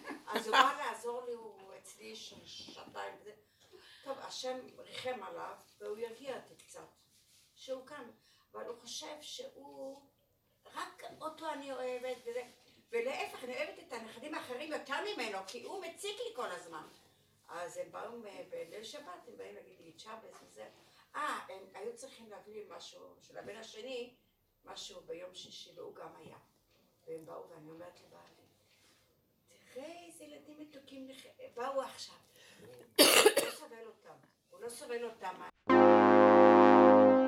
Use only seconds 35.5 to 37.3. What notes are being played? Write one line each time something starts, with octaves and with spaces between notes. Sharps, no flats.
G#2 C4 F4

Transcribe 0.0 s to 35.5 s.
אז הוא בא לעזור לי, הוא אצלי ש- שעתיים וזה. טוב, השם ריחם עליו, והוא ירגיע אותי קצת, שהוא כאן, אבל הוא חושב שהוא, רק אותו אני אוהבת וזה, ולהפך, אני אוהבת את הנכדים האחרים יותר ממנו, כי הוא מציק לי כל הזמן. אז הם באו בליל שבת, הם באים להגיד לי צ'אבס וזה. אה, הם היו צריכים להביא לי משהו של הבן השני, משהו ביום שישי, והוא גם היה. והם באו, ואני אומרת לבעלי, תראה איזה ילדים מתוקים באו עכשיו. לא סובל אותם. הוא לא סובל אותם,